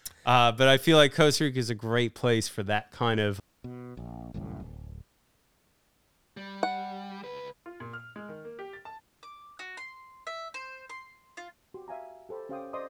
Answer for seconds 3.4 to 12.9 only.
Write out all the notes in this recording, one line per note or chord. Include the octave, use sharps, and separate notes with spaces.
B2
A#1
G1 C2 F#2 A2
D1
G3
F#5
C#2 B4
F4
A#2
F6
G#3
D#3
A#3
G4
A6
A5
D6
F#4
C6
E5
C5
C6
F4
F#4 G4 C6
E5 F5 G#5 A#5
G4 A4 C5 B5
C#4 G4 C5 F5 G5 D#6
C5 D5 D#5 C6 D6 D#6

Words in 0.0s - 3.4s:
Uh, but I feel like Costa Rica is a great place for that kind of